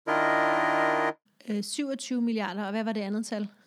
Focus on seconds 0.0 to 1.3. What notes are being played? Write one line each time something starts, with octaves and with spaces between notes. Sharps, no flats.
D#3 D4 E4 F4 A#4 D#5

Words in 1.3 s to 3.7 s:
Øh, 27 milliarder, og hvad var det andet tal?